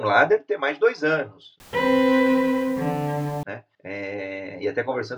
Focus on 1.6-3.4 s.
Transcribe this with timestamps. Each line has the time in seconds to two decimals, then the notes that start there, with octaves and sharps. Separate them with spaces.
1.73 C4 B4
2.77 D3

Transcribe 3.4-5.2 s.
né? É, e até conversando